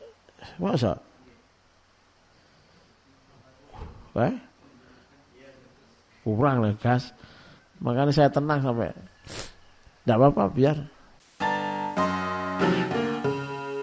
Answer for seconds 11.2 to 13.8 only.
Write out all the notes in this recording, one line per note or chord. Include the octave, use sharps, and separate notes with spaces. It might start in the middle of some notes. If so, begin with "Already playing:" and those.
G1 A5 A#5 A6
F#2 D#5 C6
D#2 C3 F3 F#3
D2 A#3
C#3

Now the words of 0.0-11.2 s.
masa? Wah? Kurang lah gas. Makanya saya tenang sampai. Tidak apa-apa biar